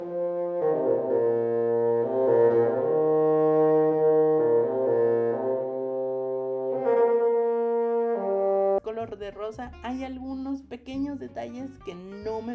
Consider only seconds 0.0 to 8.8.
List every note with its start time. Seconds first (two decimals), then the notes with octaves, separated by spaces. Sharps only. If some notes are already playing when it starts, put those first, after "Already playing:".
Already playing: F3
0.61 D#3
0.73 C3
0.86 A#2
0.97 C3
1.09 A#2
2.03 C3
2.26 A#2
2.50 A#2
2.65 C3
2.76 C3
2.81 D#3
3.91 D#3
4.38 A#2
4.62 C3
4.86 A#2
5.32 C3
5.55 C3
6.74 C4
6.85 A#3
6.96 A#3
7.09 A#3
7.20 A#3
8.15 G3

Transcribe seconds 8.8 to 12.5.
color de rosa, hay algunos pequeños detalles que no me